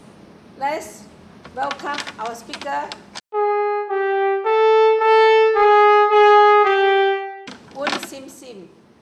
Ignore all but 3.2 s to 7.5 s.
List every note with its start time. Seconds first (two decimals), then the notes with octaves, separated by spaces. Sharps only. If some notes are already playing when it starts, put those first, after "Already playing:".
3.34 G#4
3.89 G4
4.45 A4
5.00 A4
5.55 G#4
6.10 G#4
6.65 G4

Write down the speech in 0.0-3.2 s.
Let's welcome our speaker,